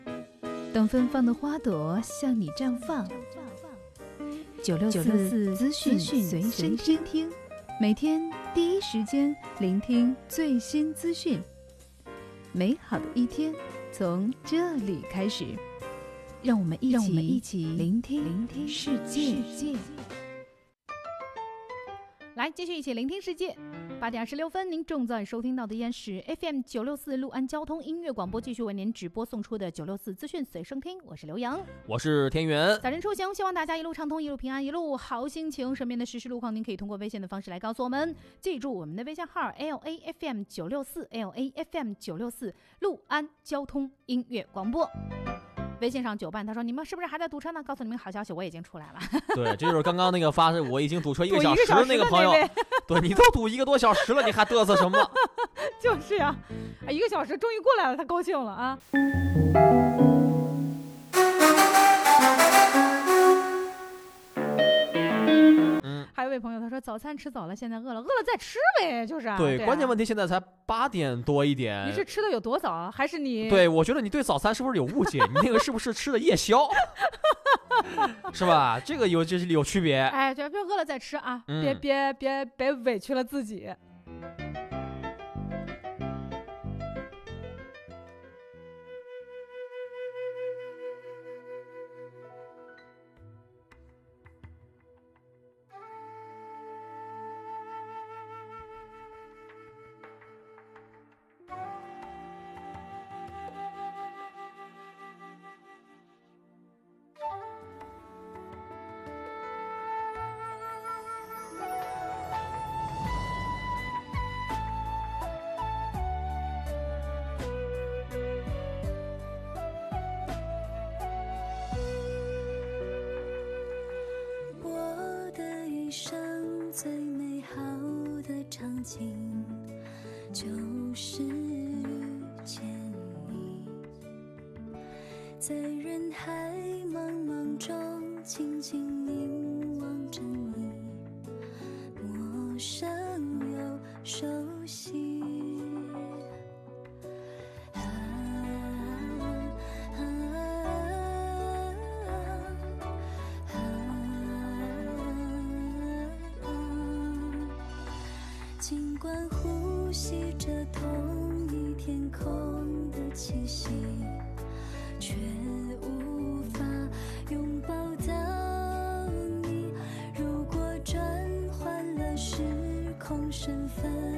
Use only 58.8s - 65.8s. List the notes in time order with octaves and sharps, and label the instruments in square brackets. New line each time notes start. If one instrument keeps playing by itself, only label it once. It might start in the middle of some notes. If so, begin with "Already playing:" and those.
[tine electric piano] C#4 A6
F2
F2 D#3
G4 E5 F5 G#5
B3
D#3 B3 C#4 B4
[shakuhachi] F#4
D#4
G5
G5
A5
C4
E5
G5
C#4
F#4
[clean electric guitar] D2
D#5
E3
A2
D#4
E2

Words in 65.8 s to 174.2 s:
嗯。还有位朋友他说早餐吃早了，现在饿了，饿了再吃呗，就是。啊对，关键问题现在才八点多一点。你是吃的有多早啊？还是你？对，我觉得你对早餐是不是有误解？你那个是不是吃的夜宵？是吧？这个有就是有区别。哎，就别饿了再吃啊！别别别别也委屈了自己。身份